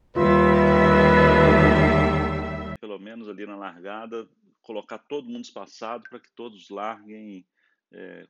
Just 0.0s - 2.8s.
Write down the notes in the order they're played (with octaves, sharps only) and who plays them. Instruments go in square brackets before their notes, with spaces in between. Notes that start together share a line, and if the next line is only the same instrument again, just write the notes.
[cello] D#2 [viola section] G3 E5 [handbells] F4 [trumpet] B4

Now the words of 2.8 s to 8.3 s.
pelo menos ali na largada colocar todo mundo espaçado para que todos larguem é,